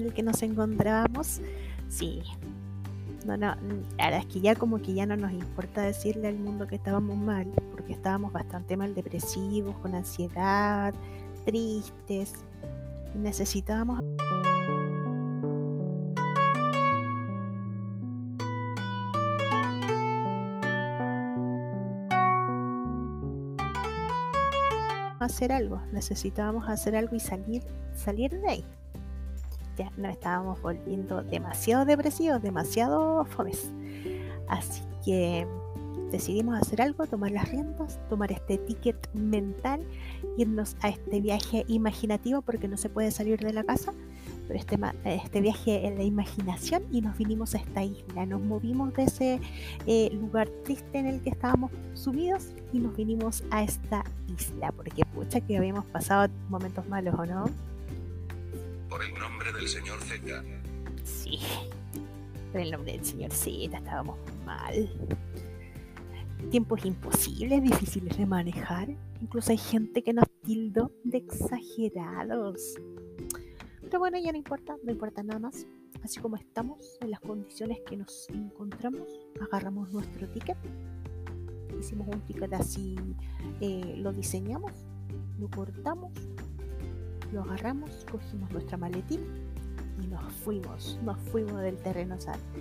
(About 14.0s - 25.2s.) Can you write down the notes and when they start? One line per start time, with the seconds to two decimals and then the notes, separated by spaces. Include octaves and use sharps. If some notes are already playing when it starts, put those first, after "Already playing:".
Already playing: D3
14.19 D5
14.31 F#3
14.44 C#5
14.68 D3
15.06 B3
15.43 D3
15.80 F#3
16.17 D3 B4
16.36 C#5
16.54 B3 D5
16.73 C#5
16.92 A2
17.28 G3
17.65 A2
18.03 B3
18.39 A2 B4
18.77 G3 B4
19.14 A2 D5
19.39 C#5
19.51 B3 A4
19.63 B4
19.82 G4
19.88 B2 A4
20.25 G3
20.62 B2 D4
21.00 B3
21.36 B2
21.73 G3
22.11 B2 F#4
22.48 B3
22.85 D2
23.22 C#3
23.59 D2 G4
23.75 B4
23.84 A4
23.96 E3
24.09 B4
24.33 D2 C#5
24.52 C#5
24.70 C#3 A4
24.89 G4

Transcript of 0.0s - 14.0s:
el que nos encontrábamos. Sí. No, no, la verdad es que ya como que ya no nos importa decirle al mundo que estábamos mal, porque estábamos bastante mal depresivos, con ansiedad, tristes. Necesitábamos